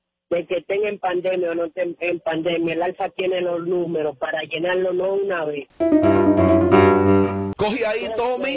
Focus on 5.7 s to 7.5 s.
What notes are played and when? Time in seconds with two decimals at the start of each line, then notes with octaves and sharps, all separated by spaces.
5.80 E4
5.92 D#4
6.03 G2 E4
6.15 F4
6.26 D#4
6.37 F#2 E4
6.48 E4
6.61 F4
6.72 G2 F#4
7.06 G2